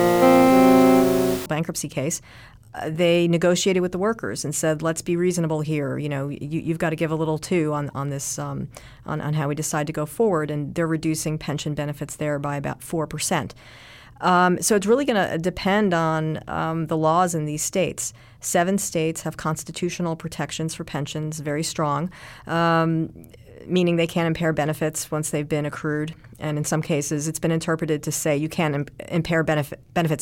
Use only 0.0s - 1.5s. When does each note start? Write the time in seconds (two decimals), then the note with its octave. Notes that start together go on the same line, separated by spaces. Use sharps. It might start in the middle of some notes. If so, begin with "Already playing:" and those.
Already playing: A#2 F3
0.20 C4
0.49 C3 F#3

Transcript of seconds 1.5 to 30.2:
bankruptcy case. They negotiated with the workers and said, "Let's be reasonable here. You know, you, have got to give a little too on on this um, on on how we decide to go forward." And they're reducing pension benefits there by about four percent. Um, so it's really going to depend on um, the laws in these states. Seven states have constitutional protections for pensions, very strong, um, meaning they can't impair benefits once they've been accrued. And in some cases, it's been interpreted to say you can't imp- impair benefit, benefits